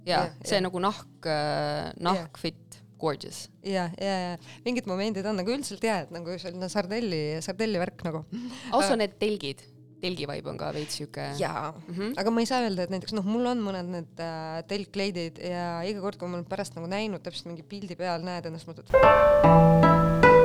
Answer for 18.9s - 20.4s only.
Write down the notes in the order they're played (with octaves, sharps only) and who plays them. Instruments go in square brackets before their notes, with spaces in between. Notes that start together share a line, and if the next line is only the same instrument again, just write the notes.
[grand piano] C5
[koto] A3 [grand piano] D5
[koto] E3
E4
B4